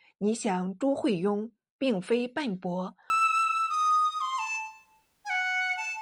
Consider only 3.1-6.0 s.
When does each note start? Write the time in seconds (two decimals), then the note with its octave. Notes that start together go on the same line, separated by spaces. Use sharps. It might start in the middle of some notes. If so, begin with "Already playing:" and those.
Already playing: E6
3.69 D#6
4.21 C6
4.39 A5
5.25 G#5
5.30 F#5
5.77 A5